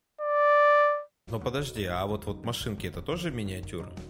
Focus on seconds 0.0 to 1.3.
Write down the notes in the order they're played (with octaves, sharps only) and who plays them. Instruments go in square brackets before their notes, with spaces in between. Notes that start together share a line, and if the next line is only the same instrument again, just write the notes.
[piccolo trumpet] D5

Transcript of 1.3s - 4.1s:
Но подожди, а вот, вот машинки это тоже миниатюры?